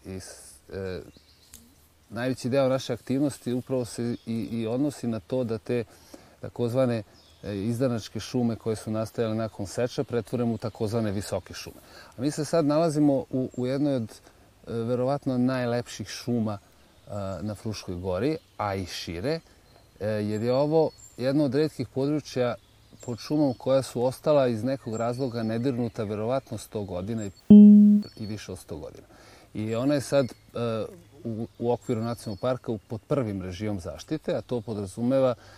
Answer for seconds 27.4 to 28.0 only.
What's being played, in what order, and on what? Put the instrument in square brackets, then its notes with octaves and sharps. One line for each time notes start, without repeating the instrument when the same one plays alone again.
[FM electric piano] G#3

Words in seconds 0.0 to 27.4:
I e, najveći deo naše aktivnosti upravo se i, i odnosi na to da te takozvane izdanačke šume koje su nastajale nakon seča pretvorimo u takozvane visoke šume. A mi se sad nalazimo u, u jednoj od verovatno najlepših šuma na Fruškoj gori, a i šire, e, jer je ovo jedno od redkih područja pod šumom koja su ostala iz nekog razloga nedirnuta verovatno 100 godina